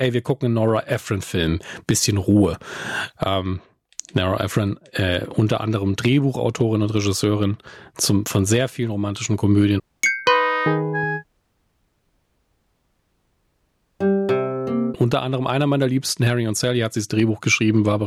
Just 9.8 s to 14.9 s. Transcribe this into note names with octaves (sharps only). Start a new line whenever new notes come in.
G6 C7 C#7
D#4 B4 C6
D#3 G#4
G#5
G3
C3
A#3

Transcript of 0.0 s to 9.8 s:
ey, wir gucken einen Nora Ephron-Film. Bisschen Ruhe. Ähm, Nora Ephron, äh, unter anderem Drehbuchautorin und Regisseurin zum, von sehr vielen romantischen Komödien.